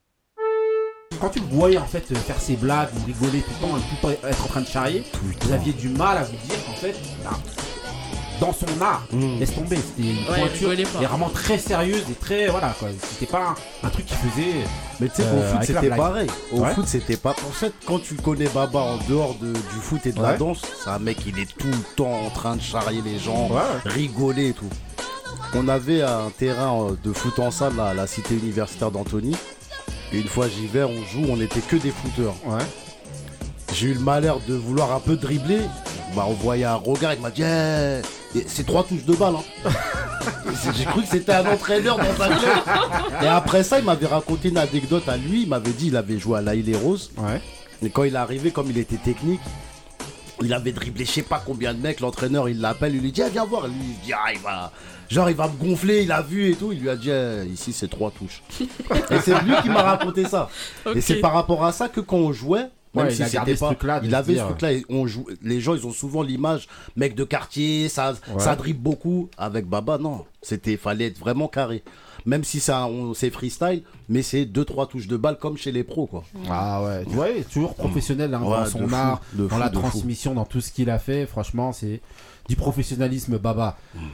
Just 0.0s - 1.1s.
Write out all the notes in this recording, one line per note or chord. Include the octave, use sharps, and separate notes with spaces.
A4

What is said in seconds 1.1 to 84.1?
Quand tu le voyais en fait faire ses blagues, ou rigoler tout le temps, et tout le temps être en train de charrier, vous aviez du mal à vous dire qu'en fait, bah, dans son art, laisse tomber, c'était une Ouais, il pointure vraiment très sérieuse et très voilà quoi. C'était pas un, un truc qu'il faisait. Mais tu sais, euh, au foot, c'était pareil. Au Ouais. foot, c'était pas. En fait, quand tu connais Baba en dehors de- du foot et de la Ouais. danse, c'est un mec, il est tout le temps en train de charrier les gens, Ouais. rigoler et tout. On avait un terrain euh, de foot en salle à la cité universitaire d'Antony. Et une fois j'y vais, on joue, on était que des footeurs. J'ai eu le malheur de vouloir un peu dribbler. Bah, on voyait un regard, il m'a dit Eh, et c'est trois touches de balle. Hein. J'ai cru que c'était un entraîneur dans un club. Et après ça, il m'avait raconté une anecdote à lui. Il m'avait dit il avait joué à l'Aïle et Rose. Et quand il est arrivé, comme il était technique, il avait dribblé je sais pas combien de mecs. L'entraîneur, il l'appelle, il lui dit ah, viens voir. Lui, il dit ah, il va. Genre, il va me gonfler, il a vu et tout. Il lui a dit Eh, ici, c'est trois touches. et c'est lui qui m'a raconté ça. Et c'est par rapport à ça que quand on jouait, même Ouais, si c'était ce pas- de il avait ce truc-là. on joue, les gens, ils ont souvent l'image, mec de quartier, ça, Ouais. ça dribble beaucoup. Avec Baba, non. C'était, fallait être vraiment carré. Même si ça, on, c'est freestyle, mais c'est deux, trois touches de balle comme chez les pros, quoi. Ah ouais, tu vois, il est toujours professionnel hein, Ouais, dans son fou, art, dans fou, la fou. transmission, dans tout ce qu'il a fait. Franchement, c'est du professionnalisme, Baba.